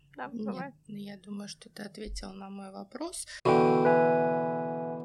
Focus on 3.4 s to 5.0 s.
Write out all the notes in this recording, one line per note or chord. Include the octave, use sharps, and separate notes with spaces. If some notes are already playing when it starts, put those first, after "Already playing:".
B2 D3 E3 F#4 A4 G5
B4 E5 G#5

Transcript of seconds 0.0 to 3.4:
Да, Нет, я думаю, что ты ответил на мой вопрос.